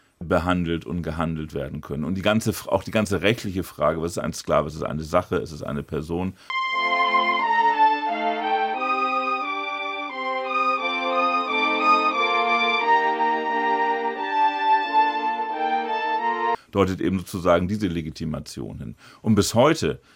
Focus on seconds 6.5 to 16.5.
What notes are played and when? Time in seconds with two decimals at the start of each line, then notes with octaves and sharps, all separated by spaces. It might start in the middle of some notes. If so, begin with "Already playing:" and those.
Already playing: C6
6.74 A3 C4 F4
7.42 D4 A4 A#5
7.75 A5
8.09 A3 D#4 A4 F5
8.43 G5
8.77 C4 G4 D#6
9.45 D4 G4 D6
10.12 C4 G4 C6
10.46 D#6
10.80 C4 F4 A4 D6
11.14 D#6
11.47 A3 C4 D#4 A4 D6
11.81 D#6
12.15 A#3 F4 A4 D6
12.48 D6
12.82 A#3 D#4 G4 A#5
13.17 A#5
13.50 A#3 D4 G4
14.18 D4 G4 A5
14.85 A#3 D4 F4 A4
15.53 A#3 D#4 A4 G5
15.87 A5
16.21 A#3 F4 A4 A#5